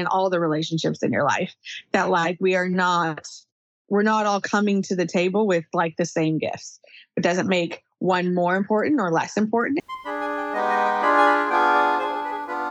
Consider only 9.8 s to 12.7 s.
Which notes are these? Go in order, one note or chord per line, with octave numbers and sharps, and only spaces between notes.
C6
D4 G#4 B5
G#5
G5
G#3 B3 D#4 G4 D#5
D#5
G5
D4 F4 G#4 B5
G#5
B5
B3 D4 F4 G#4 G5
D5
D4 G#4 C5
G#4
B4
G#4
B3 D4 F4 B4